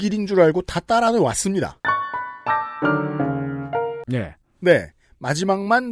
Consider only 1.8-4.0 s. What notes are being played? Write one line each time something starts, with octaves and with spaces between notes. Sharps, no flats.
C#6 F#6 A6
B5
A5 D6 E6 G6 A#6
D3 D#3 F#3 D4 D6 F6
D#2 C#3
A#4 F5